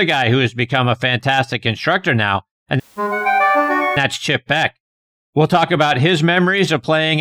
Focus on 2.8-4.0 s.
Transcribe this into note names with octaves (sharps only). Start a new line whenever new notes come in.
G#3
F#5
G5
D5
D4
F#4
C#6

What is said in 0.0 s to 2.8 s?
guy who has become a fantastic instructor now, and